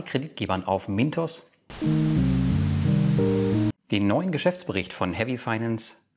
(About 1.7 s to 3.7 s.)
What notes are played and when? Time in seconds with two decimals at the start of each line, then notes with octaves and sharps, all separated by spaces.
1.82 D#3 A3 D#4
2.16 C2 C3 F#3 C4
2.50 F#2 D3 A3
2.84 C3 D#3 G3
3.18 A2 G3 D4 G4 A#4
3.51 A2 A3 D#4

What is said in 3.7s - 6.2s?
den neuen Geschäftsbericht von Heavy Finance,